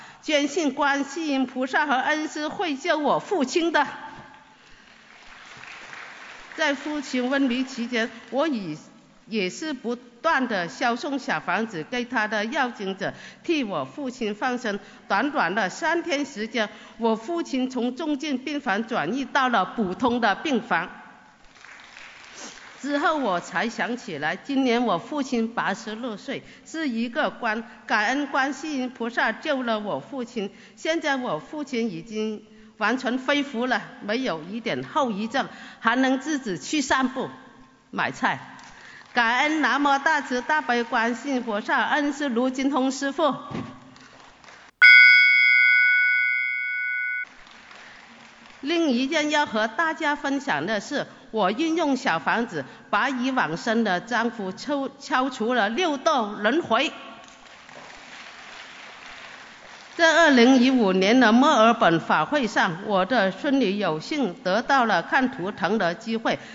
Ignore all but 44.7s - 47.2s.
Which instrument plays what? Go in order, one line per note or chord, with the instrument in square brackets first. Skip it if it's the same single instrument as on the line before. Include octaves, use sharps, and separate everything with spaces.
[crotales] F#6 C7 C#7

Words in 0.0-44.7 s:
坚信观世音菩萨和恩师会救我父亲的。在父亲昏迷期间，我已也是不断的销送小房子给他的要经者，替我父亲放生。短短的三天时间，我父亲从重症病房转移到了普通的病房。之后我才想起来，今年我父亲八十六岁，是一个关感恩观世音菩萨救了我父亲。现在我父亲已经完全恢复了，没有一点后遗症，还能自己去散步、买菜。感恩南无大慈大悲观世音菩萨，恩师卢金通师傅。